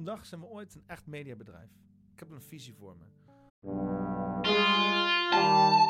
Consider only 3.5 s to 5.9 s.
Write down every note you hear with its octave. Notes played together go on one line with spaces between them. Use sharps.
B1 G2
G3 G#3 F4
D#3 G3 G4 A5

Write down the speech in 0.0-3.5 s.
dag zijn we ooit een echt mediabedrijf. Ik heb een visie voor me.